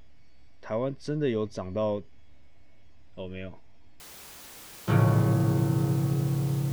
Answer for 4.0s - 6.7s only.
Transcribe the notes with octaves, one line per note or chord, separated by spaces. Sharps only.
E1 A#1 A2 C#3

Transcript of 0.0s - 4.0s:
台湾真的有涨到，哦没有，